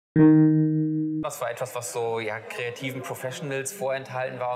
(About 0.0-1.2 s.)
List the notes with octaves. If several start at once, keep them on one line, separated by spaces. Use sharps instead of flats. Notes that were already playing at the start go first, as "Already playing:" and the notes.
D#3